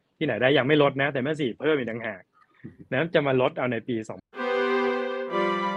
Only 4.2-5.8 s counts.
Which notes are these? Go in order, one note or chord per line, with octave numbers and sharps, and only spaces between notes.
B3 G4 C5
F3 G3 D5 B5